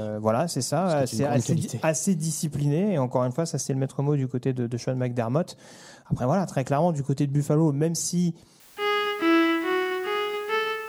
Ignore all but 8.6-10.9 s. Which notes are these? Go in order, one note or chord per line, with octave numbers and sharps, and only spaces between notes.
G#4
E4
F#4
G#4
A4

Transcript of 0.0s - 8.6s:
euh, voilà c'est ça assez, assez, assez discipliné et encore une fois ça c'est le maître mot du côté de, de Sean McDermott. Après voilà très clairement du côté de Buffalo même si